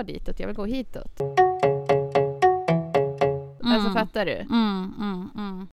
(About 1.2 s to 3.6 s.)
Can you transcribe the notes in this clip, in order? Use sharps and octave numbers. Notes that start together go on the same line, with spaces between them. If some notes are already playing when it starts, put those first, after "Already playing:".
Already playing: C#3
F#4
C#3
C#3
C#3
F#4
E3
C#3
C#3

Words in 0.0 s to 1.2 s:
ditåt, jag vill gå hitåt.